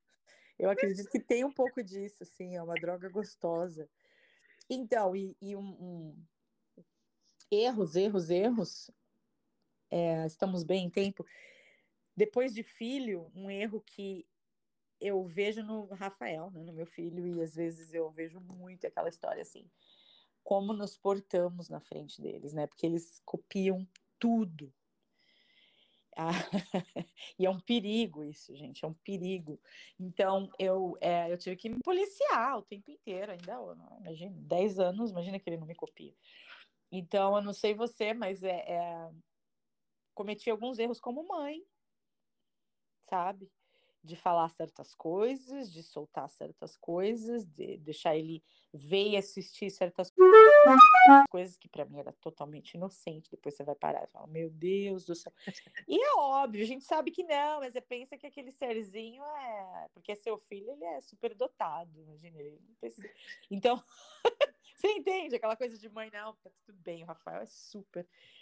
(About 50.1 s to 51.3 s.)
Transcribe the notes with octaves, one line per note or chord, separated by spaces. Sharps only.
F#4
A4
D5
C4
D#6
F#5
C#4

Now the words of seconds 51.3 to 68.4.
coisas que para mim era totalmente inocente. Depois você vai parar e fala, meu Deus do céu. E é óbvio, a gente sabe que não, mas você pensa que aquele serzinho é. Porque seu filho, ele é super dotado, imagina. Ele não precisa... Então, você entende aquela coisa de mãe, não, tá tudo bem, o Rafael é super.